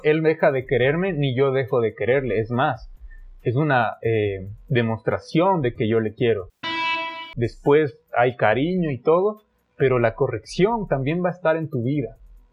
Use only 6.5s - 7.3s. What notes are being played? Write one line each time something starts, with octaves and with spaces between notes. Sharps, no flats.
E4